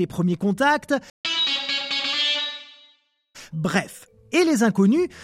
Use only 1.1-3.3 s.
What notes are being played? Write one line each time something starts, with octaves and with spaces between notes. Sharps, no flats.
E4
C#4
C#4
C#4
C#4
D4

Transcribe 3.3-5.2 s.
bref. Et les inconnus